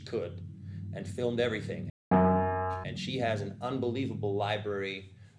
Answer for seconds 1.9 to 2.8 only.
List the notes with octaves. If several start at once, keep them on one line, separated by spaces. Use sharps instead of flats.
F#2